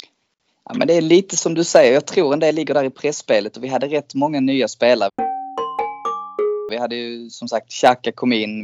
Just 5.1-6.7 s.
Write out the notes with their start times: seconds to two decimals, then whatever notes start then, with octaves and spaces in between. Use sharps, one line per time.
5.19 C#4
5.58 C6
5.79 G#5
6.05 D6
6.39 G#4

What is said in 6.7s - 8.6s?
Vi hade ju som sagt Xhaka kom in.